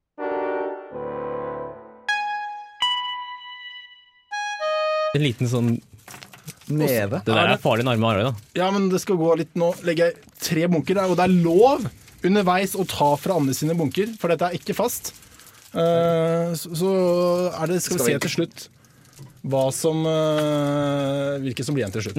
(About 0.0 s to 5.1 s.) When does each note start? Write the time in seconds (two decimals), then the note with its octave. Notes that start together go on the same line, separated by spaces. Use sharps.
0.19 D4 D#4 F#4 G4 A4 A#4
0.92 D2 A2 C4 B4
2.09 G#5
2.82 B5
4.32 G#5
4.61 D#5